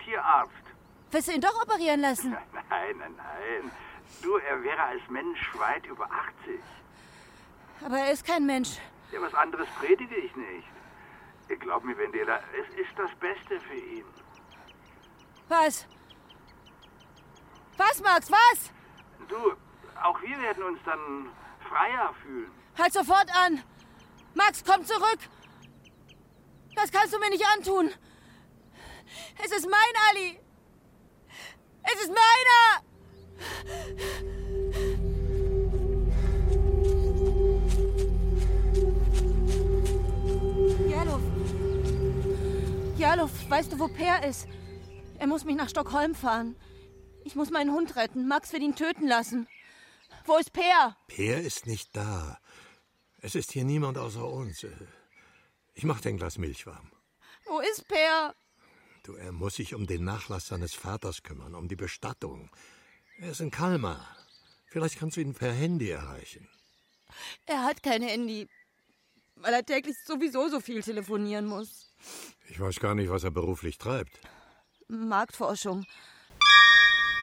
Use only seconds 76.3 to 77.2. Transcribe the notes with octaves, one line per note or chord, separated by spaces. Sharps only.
D6 G#6 A#6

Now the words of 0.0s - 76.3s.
Tierarzt. Willst du ihn doch operieren lassen? Nein, nein, nein. Du, er wäre als Mensch weit über 80. Aber er ist kein Mensch. Ja, was anderes predige ich nicht. Glaub mir, Vendela, es ist das Beste für ihn. Was? Was, Max, was? Du, auch wir werden uns dann freier fühlen. Halt sofort an! Max, komm zurück! Das kannst du mir nicht antun! Es ist mein Ali! Es ist meiner! Jarlov! Jarlov, weißt du, wo Per ist? Er muss mich nach Stockholm fahren. Ich muss meinen Hund retten. Max will ihn töten lassen. Wo ist Per? Per ist nicht da. Es ist hier niemand außer uns. Ich mach dir ein Glas Milch warm. Wo ist Per? Du, er muss sich um den Nachlass seines Vaters kümmern, um die Bestattung. Er ist in Kalmar. Vielleicht kannst du ihn per Handy erreichen. Er hat kein Handy, weil er täglich sowieso so viel telefonieren muss. Ich weiß gar nicht, was er beruflich treibt. Marktforschung.